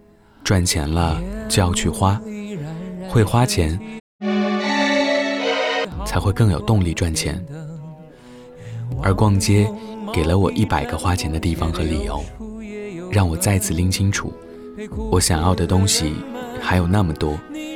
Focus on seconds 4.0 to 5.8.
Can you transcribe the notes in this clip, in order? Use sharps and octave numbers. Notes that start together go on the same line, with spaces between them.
G#3 F#4 D5
C#4 D5 A5 A#6 B6 C#7
E5
A#4 C5 D#5 F#5 B5